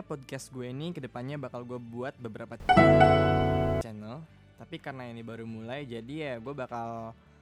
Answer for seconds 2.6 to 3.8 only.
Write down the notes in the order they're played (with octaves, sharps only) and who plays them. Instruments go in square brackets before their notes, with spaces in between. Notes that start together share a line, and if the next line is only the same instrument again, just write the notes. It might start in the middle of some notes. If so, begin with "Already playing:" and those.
[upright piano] F#5
[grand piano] F#2 D3 B3 E4 [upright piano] E5
[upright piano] F#5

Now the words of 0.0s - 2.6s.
podcast gue ini ke depannya bakal gue buat beberapa